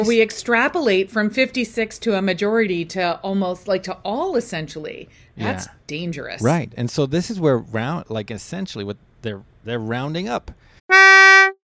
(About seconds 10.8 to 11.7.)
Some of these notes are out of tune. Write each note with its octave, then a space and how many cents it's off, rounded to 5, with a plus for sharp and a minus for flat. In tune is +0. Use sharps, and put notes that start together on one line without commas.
G4 -30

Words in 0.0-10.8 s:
where we extrapolate from 56 to a majority to almost like to all essentially. That's Yeah. dangerous. right, and so this is where round, like essentially, what they're they're rounding up